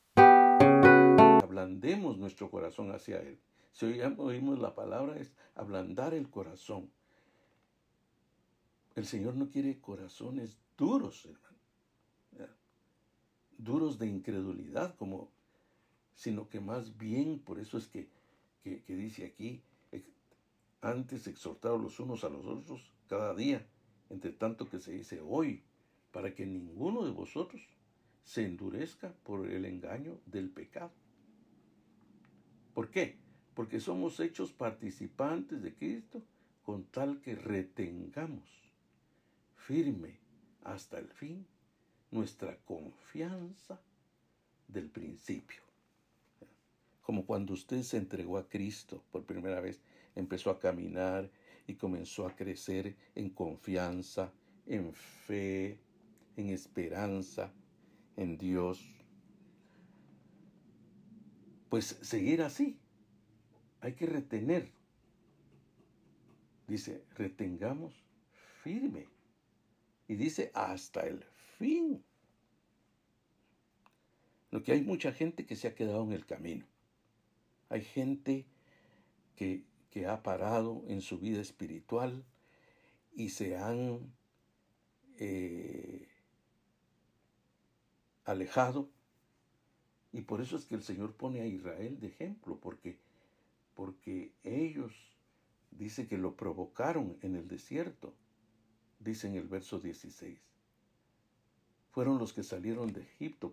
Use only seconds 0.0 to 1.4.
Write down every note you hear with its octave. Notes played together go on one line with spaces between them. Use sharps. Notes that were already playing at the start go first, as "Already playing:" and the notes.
B3 G4
C#3
F#4 B4
A3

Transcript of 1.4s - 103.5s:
ablandemos nuestro corazón hacia Él. Si oímos la palabra es ablandar el corazón. El Señor no quiere corazones duros, hermano. Duros de incredulidad, como, sino que más bien, por eso es que, que, dice aquí, antes exhortados los unos a los otros cada día, entre tanto que se dice hoy, para que ninguno de vosotros se endurezca por el engaño del pecado. ¿Por qué? Porque somos hechos participantes de Cristo con tal que retengamos firme hasta el fin nuestra confianza del principio. Como cuando usted se entregó a Cristo por primera vez, empezó a caminar y comenzó a crecer en confianza, en fe, en esperanza, en Dios. Pues seguir así. Hay que retener. Dice, retengamos firme y dice hasta el fin. Lo que hay mucha gente que se ha quedado en el camino. Hay gente que, que ha parado en su vida espiritual y se han eh, alejado. Y por eso es que el Señor pone a Israel de ejemplo, porque, porque ellos dice que lo provocaron en el desierto dice en el verso 16. Fueron los que salieron de Egipto